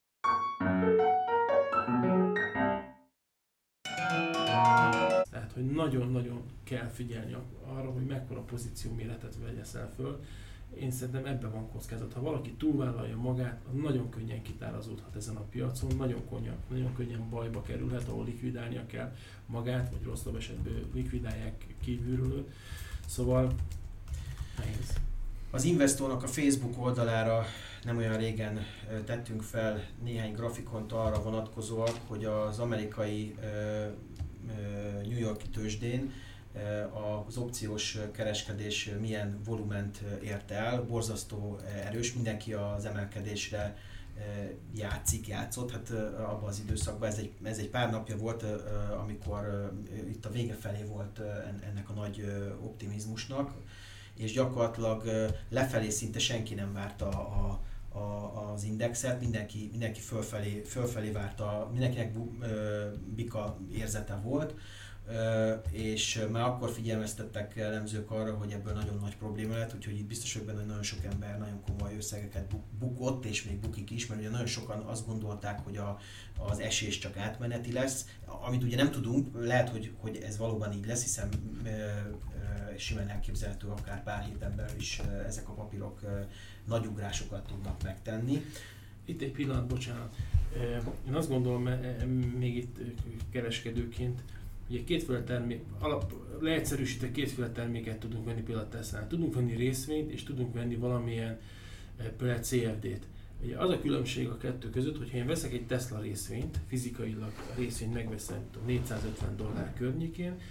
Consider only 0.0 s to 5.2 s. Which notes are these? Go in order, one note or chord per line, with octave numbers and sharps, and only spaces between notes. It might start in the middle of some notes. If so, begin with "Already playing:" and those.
C#6
F#2
A4
F#5
A#4
C#5
E6
B2
F#3
G#4
A#6
C2
F#5
F3
E3
F#4
A#2
F5
E2
F#3
E5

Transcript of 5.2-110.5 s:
Tehát, hogy nagyon-nagyon kell figyelni arra, hogy mekkora pozíció méretet vegyeszel föl én szerintem ebben van kockázat. Ha valaki túlvállalja magát, nagyon könnyen kitárazódhat ezen a piacon, nagyon könnyen, nagyon könnyen bajba kerülhet, ahol likvidálnia kell magát, vagy rosszabb esetben likvidálják kívülről. Szóval nehéz. Az Investónak a Facebook oldalára nem olyan régen tettünk fel néhány grafikont arra vonatkozóak, hogy az amerikai New Yorki tőzsdén az opciós kereskedés milyen volument ért el, borzasztó erős, mindenki az emelkedésre játszik, játszott, hát abban az időszakban, ez egy, ez egy pár napja volt, amikor itt a vége felé volt ennek a nagy optimizmusnak, és gyakorlatilag lefelé szinte senki nem várta a, a, az indexet, mindenki, mindenki fölfelé, fölfelé várta, mindenkinek bika érzete volt, és már akkor figyelmeztettek elemzők arra, hogy ebből nagyon nagy probléma lett, úgyhogy itt biztos hogy benne, hogy nagyon sok ember nagyon komoly összegeket bukott, és még bukik is, mert ugye nagyon sokan azt gondolták, hogy a, az esés csak átmeneti lesz, amit ugye nem tudunk, lehet, hogy, hogy ez valóban így lesz, hiszen e, e, simán elképzelhető akár pár héten belül is ezek a papírok e, nagy ugrásokat tudnak megtenni. Itt egy pillanat, bocsánat. Én azt gondolom, még itt kereskedőként, Ugye kétféle termék, alap, leegyszerűsítve kétféle terméket tudunk venni például tesla Tudunk venni részvényt, és tudunk venni valamilyen eh, például CFD-t. Ugye az a különbség a kettő között, hogy én veszek egy Tesla részvényt, fizikailag a részvényt megveszem 450 dollár környékén,